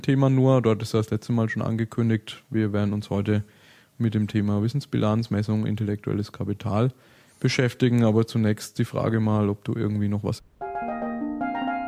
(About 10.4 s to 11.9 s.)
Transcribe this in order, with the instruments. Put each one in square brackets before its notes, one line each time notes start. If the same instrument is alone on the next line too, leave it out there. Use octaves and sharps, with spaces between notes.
[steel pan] G4 F5 G#5
F5 G#5
A#3
D#5 G5
A#3 D#5 G5
D4
C4 F5 G#5
G5 A#5
C4
F5 G#5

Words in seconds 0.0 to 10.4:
Thema nur. Dort ist das letzte Mal schon angekündigt. Wir werden uns heute mit dem Thema Wissensbilanz, Messung, intellektuelles Kapital beschäftigen. Aber zunächst die Frage mal, ob du irgendwie noch was